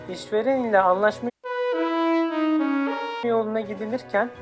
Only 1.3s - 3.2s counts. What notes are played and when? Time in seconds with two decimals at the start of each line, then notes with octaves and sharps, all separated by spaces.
1.45 B4
1.73 E4
2.31 D#4
2.59 C#4
2.88 A#4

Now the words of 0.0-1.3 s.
işveren ile anlaşma